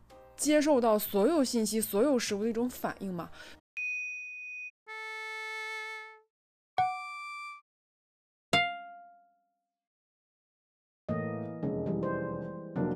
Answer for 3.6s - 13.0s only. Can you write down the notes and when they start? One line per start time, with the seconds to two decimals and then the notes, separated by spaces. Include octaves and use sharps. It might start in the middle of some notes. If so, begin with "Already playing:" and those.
3.77 D#7
4.89 A4
6.78 F#5 D6
8.53 F5
11.09 A2 E3 A#3 D#5
11.63 F1 F#2 G#3
11.86 E3 G3
12.03 C5
12.76 F1 F#3 A#3 D4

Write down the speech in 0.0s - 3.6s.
接受到所有信息、所有食物的一种反应嘛？